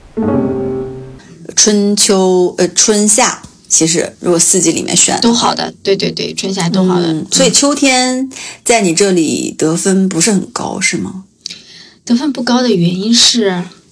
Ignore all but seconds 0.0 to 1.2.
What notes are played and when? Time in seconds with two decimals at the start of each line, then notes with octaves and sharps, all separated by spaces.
0.17 A3
0.23 G#2
0.28 C#4
0.34 C3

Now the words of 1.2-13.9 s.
春秋呃春夏，其实如果四季里面选都好的，对对对，春夏都好的。所以秋天在你这里得分不是很高，是吗？得分不高的原因是，